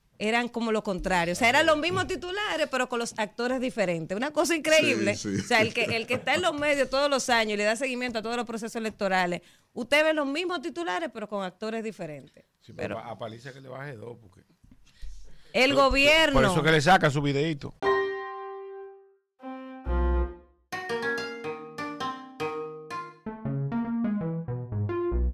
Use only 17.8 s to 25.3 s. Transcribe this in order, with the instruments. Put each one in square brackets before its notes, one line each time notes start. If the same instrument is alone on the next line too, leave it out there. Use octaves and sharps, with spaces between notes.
[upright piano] G4 C6 A#6
[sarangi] C4
[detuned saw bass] B1 [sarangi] F3
[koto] F#4
A#3
C#4
F5
D#3
D4
C4
D#3
F4
[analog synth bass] A3
C#3
A#3
A#3
G#3
E3
B2
G#2
F4
B1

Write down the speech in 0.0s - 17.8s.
eran como lo contrario, o sea, eran los mismos titulares pero con los actores diferentes, una cosa increíble. Sí, sí. O sea, el que el que está en los medios todos los años y le da seguimiento a todos los procesos electorales, usted ve los mismos titulares pero con actores diferentes. Sí, pero Pero a Paliza que le baje dos, porque... el gobierno Por eso que le saca su videito.